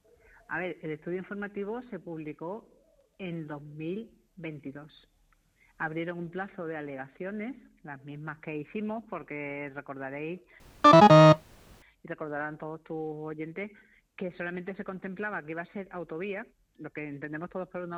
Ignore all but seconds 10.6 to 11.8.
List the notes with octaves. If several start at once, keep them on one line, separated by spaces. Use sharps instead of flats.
D4
E3
G#3
D#3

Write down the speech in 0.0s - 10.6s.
A ver, el estudio informativo se publicó en 2022 abrieron un plazo de alegaciones, las mismas que hicimos, porque recordaréis